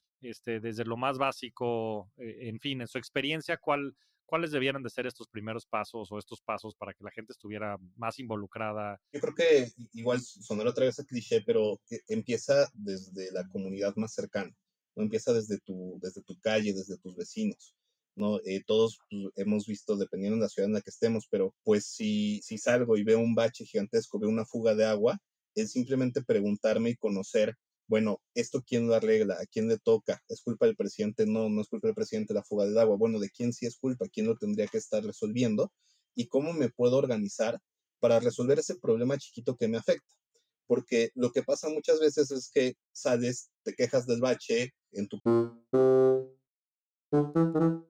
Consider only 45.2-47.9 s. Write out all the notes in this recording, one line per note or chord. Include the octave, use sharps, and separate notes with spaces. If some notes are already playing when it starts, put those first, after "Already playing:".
A#2
C3
D3
E3
D#3
E3